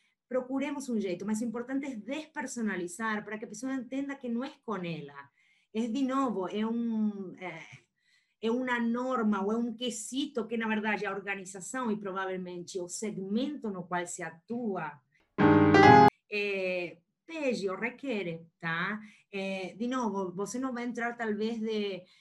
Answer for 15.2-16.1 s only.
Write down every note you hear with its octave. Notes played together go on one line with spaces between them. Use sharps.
G2 D#3 G#3
G4
C3 F3 G#3 G#4